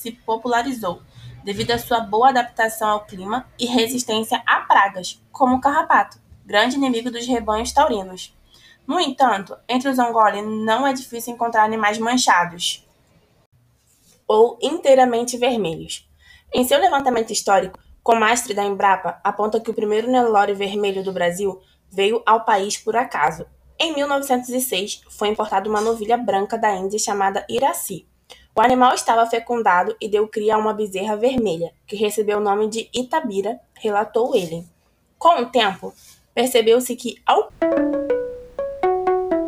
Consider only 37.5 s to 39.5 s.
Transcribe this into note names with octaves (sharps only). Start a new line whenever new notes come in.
E4 E5
C#5
D4 D5
C#5
B4
C#5
F#4 F#5
F#4 F#5
E4 E5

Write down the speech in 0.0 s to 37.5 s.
se popularizou, devido à sua boa adaptação ao clima e resistência a pragas, como o carrapato, grande inimigo dos rebanhos taurinos. No entanto, entre os angoli não é difícil encontrar animais manchados ou inteiramente vermelhos. Em seu levantamento histórico, Comastre da Embrapa aponta que o primeiro Nelore vermelho do Brasil veio ao país por acaso. Em 1906, foi importada uma novilha branca da Índia chamada Iraci. O animal estava fecundado e deu cria a uma bezerra vermelha, que recebeu o nome de Itabira, relatou ele. Com o tempo, percebeu-se que, ao